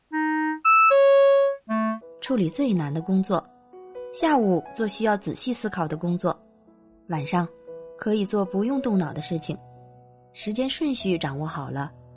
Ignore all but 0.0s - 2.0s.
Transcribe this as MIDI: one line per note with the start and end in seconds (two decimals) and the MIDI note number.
0.13 0.52 63
0.65 0.87 88
0.91 1.50 73
1.70 1.92 57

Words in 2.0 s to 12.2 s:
处理最难的工作，下午做需要仔细思考的工作，晚上可以做不用动脑的事情。时间顺序掌握好了。